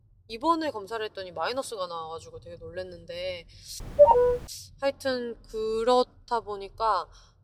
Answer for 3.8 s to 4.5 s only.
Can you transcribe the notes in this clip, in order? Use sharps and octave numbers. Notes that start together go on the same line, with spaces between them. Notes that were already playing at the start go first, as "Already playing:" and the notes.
D5
A#5
B4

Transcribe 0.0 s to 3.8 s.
이번에 검사를 했더니 마이너스가 나와가지고 되게 놀랬는데